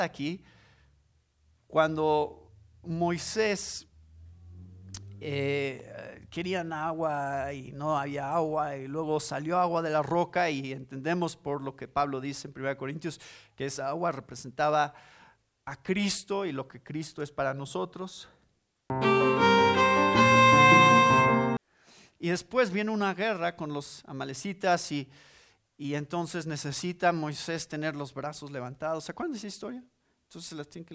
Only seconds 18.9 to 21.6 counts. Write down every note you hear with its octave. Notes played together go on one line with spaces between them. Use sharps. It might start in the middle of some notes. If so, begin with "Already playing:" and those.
Already playing: C3
A3 G4
C4
G2 A#4
G3
G4 C5
D4
A#2 C5
A#2
D3
F3
A#3
C3
A#3